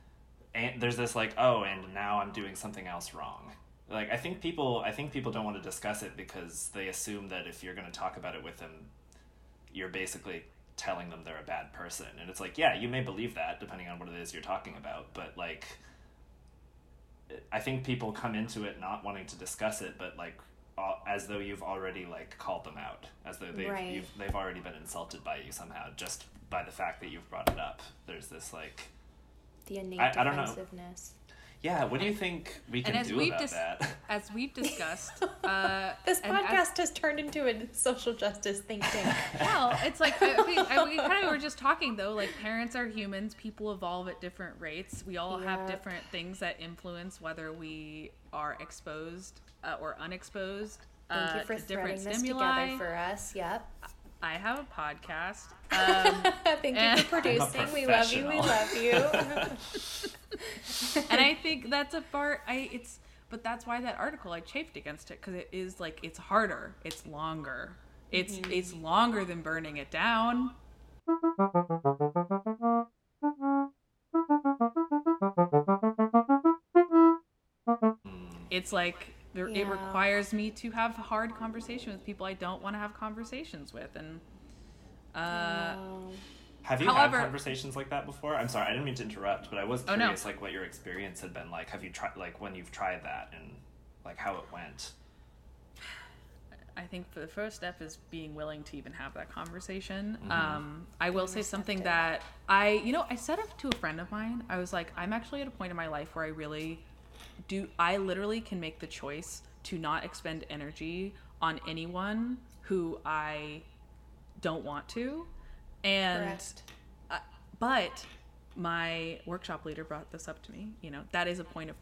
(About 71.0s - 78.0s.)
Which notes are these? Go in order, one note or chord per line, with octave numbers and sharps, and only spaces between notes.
E4
E4
G3
F3
E3
C#3
D3
F3
G3
A3
A#3
D4
C#4
E4
D4
C#4
A#3
E4
D4
E4
G3
F3
D3
G3
A3
A3
A#3
C#4
E4
F4
E4
A#3
A3